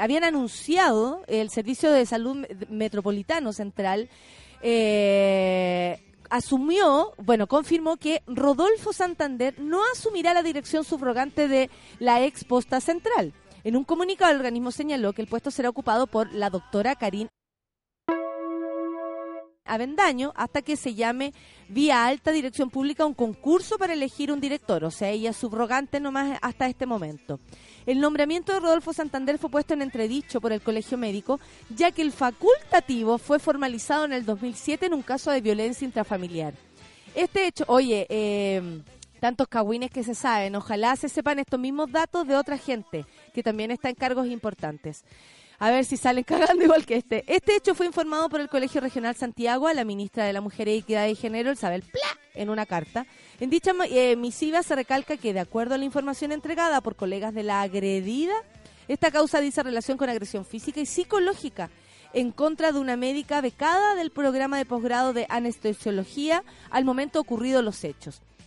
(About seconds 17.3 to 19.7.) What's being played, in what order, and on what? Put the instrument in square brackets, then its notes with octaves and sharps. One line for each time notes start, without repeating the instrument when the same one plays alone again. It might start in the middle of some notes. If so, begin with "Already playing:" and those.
[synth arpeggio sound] E4 C#5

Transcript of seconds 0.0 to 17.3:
Habían anunciado el Servicio de Salud Metropolitano Central eh, asumió, bueno, confirmó que Rodolfo Santander no asumirá la dirección subrogante de la ex posta central. En un comunicado, el organismo señaló que el puesto será ocupado por la doctora Karin